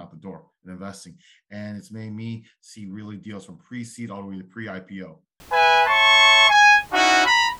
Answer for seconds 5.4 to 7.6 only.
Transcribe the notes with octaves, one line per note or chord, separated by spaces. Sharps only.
B4 E5 G#5
C#5 E5 A5 C6 C#6
G#5
C#4 D#4 E4 F#4
A#5 B5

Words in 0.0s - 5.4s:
out the door in investing, and it's made me see really deals from pre-seed all the way to pre-IPO.